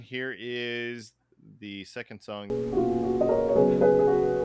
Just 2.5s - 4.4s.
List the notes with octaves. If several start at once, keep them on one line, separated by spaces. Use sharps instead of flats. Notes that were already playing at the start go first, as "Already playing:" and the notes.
Already playing: B2 A#3 C#4 G#4 B4
F#4
B2 A#3 C#4 F4
F#4
D#5
A#4 C#5
C#5
C#3 F#3 B3 G#4 B4
G#4 B4
G#4
F#4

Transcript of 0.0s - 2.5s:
Here is the second song.